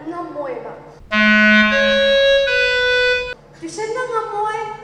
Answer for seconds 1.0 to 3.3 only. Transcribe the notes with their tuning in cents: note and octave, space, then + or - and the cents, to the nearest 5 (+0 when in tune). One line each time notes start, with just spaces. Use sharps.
G#3 +40
C#5 -10
B4 +10